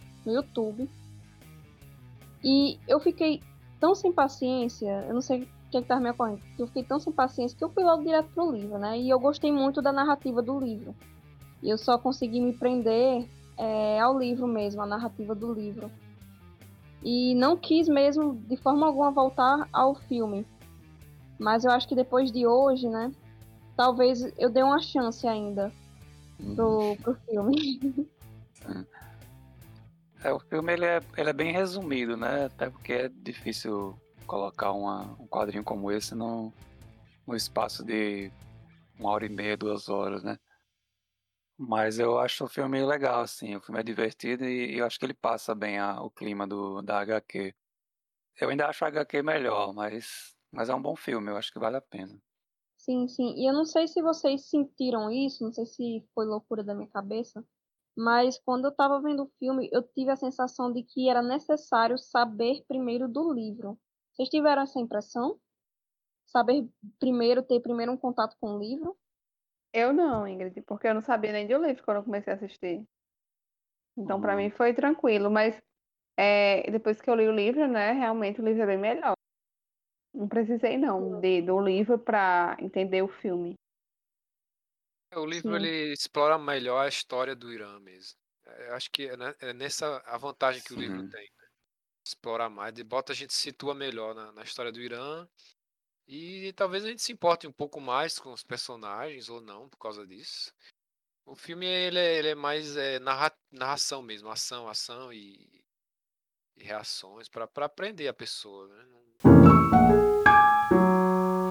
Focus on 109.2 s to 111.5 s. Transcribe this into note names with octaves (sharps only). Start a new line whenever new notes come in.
F2 A2 C3 E3 A#3 C#4
C#6 E6
A#1 F#5
G#4
G#5 D6 G6 G#6
F#3